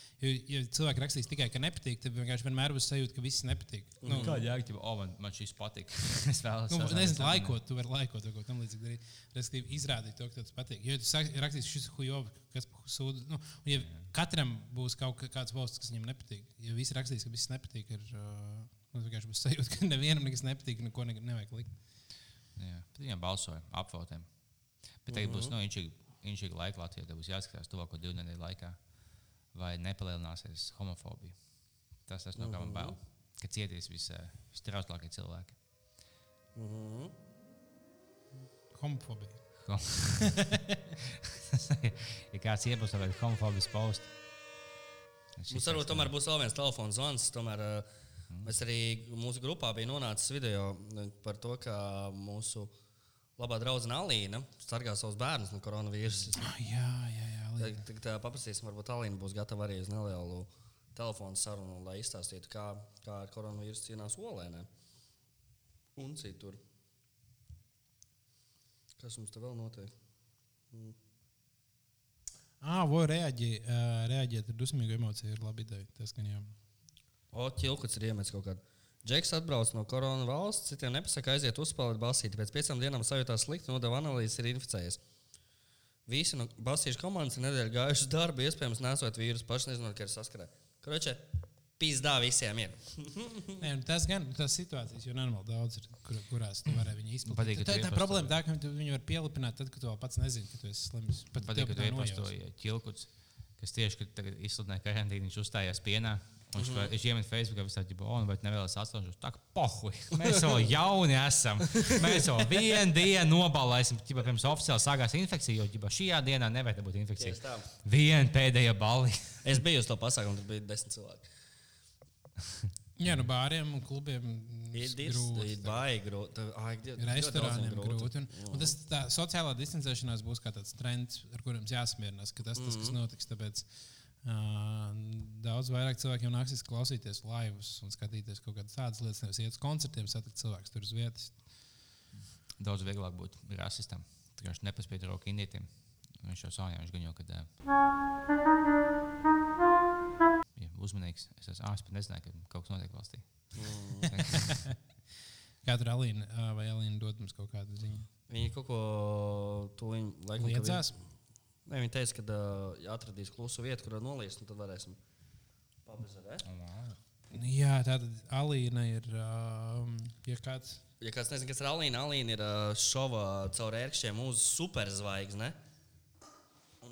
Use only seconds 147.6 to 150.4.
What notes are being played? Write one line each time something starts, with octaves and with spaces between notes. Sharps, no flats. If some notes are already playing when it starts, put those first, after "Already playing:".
C#4
D4
D#4
D4
D#4
F4
E4